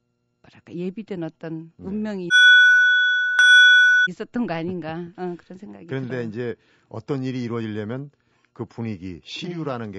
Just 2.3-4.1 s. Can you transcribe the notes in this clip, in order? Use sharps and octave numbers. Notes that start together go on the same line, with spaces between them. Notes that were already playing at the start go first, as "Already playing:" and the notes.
Already playing: F#6
F#6